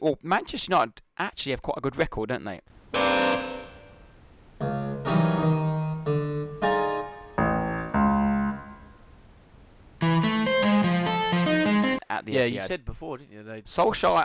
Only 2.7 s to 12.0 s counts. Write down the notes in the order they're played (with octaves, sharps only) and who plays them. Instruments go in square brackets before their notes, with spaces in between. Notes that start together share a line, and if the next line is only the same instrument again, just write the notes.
[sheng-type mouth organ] A#3 D4 D6 [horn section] C4 [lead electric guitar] B4 D5
[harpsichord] C#2
E3 F#3 G3 C#4 D#4 A#4
D#3 D#4
D3
D#4 F4 G#4 D5 G#5 A#5
[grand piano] A1
C#2
[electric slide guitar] E3
A3
C5
G#3
F3
A4
F3
D#4
G#3
C4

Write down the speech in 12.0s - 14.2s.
At the yeah, Etihad. you said before, didn't you? They Solskjaer.